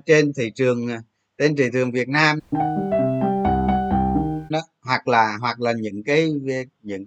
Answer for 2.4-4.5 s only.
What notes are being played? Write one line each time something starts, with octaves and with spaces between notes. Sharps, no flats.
D#3 G5
F#5
G3
E5
C3
G3 G5
C2 F#5
G3 F#5
C2 G5
D#3